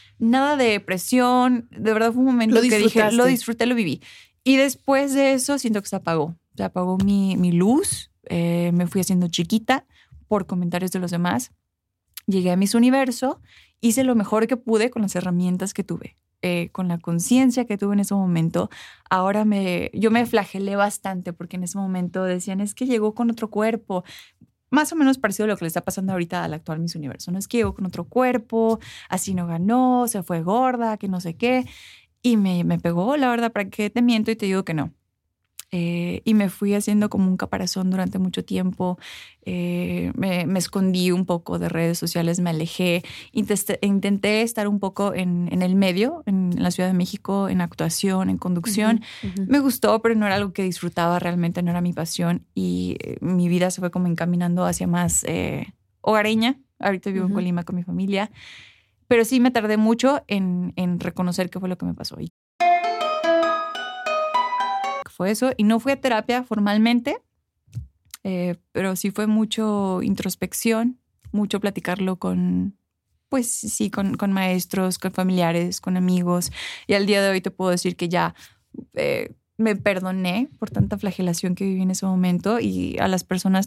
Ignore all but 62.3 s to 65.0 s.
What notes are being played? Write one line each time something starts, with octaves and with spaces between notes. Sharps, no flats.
F4
A4
D#5
E4
D#6
F#5
D#5
B5
G5
C#5